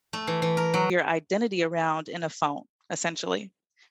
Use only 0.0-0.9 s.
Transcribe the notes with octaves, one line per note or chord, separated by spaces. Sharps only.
A3
E3
E3
A#4
F#3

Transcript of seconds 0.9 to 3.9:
your identity around in a phone. essentially.